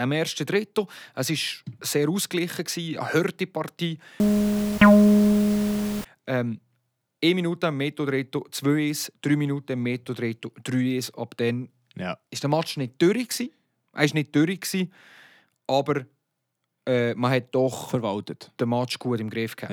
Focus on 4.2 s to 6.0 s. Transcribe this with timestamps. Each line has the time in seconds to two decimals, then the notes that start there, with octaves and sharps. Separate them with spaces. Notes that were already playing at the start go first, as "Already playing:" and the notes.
Already playing: G#3
4.81 G#3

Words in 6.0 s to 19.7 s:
Ähm, 1 Minute im Mitteldrittel, 2-1, 3 Minuten im Mitteldrittel, 3-1. Ab dann Ja. ist der Match nicht durch gewesen. Er war nicht durch gewesen, aber äh, man hat doch Verwaltet. den Match gut im Griff gehabt.